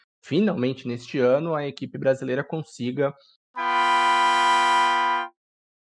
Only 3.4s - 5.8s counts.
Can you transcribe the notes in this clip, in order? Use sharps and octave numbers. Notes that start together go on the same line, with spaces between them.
B3 F4 G5 B5